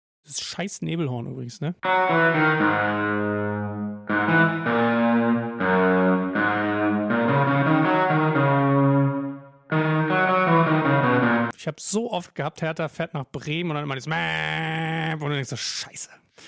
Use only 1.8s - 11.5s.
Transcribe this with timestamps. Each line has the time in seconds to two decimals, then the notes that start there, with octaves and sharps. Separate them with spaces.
1.85 F#3
2.09 E3
2.34 D#3
2.60 G#2
4.10 G#2
4.28 E3
4.66 A#2
5.60 F#2
6.35 G#2
7.10 A#2
7.28 C#3
7.47 C#3
7.66 D#3
7.85 F#3
8.10 D#3
8.35 C#3
9.72 D#3
10.10 F#3
10.29 F#3
10.47 E3
10.66 D#3
10.85 C#3
11.03 B2
11.22 A#2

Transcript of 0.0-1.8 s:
das ist scheiß Nebelhorn übrigens, ne?